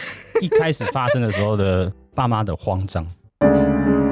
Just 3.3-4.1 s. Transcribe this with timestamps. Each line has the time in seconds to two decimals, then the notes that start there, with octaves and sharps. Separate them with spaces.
3.41 D2 C#3 G#3 D5
3.86 C#3 G#3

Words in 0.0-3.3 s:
一开始发生的时候的爸妈的慌张，